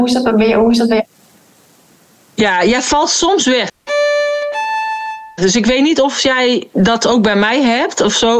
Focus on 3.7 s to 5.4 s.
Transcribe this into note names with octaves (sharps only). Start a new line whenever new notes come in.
D5
A5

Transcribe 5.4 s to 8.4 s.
Dus ik weet niet of jij dat ook bij mij hebt of zo.